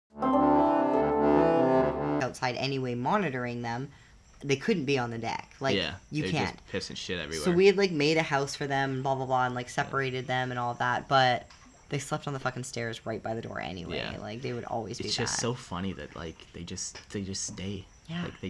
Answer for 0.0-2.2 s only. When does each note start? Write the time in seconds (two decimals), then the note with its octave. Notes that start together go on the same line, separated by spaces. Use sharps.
0.13 D2
0.22 C4
0.33 D2 D4
0.53 E3
0.73 C3
0.93 D2 A4
1.14 D2
1.33 E3
1.53 C3
1.73 D2
1.94 D2